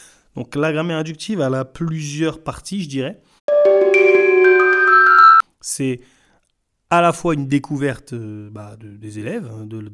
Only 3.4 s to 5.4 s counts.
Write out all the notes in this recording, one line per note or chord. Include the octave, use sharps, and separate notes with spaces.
D5
G4
F#4
D7
F#4
G6
D#6
G6
E6
F6
E6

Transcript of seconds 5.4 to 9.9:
C'est à la fois une découverte euh, bah, des élèves, hein,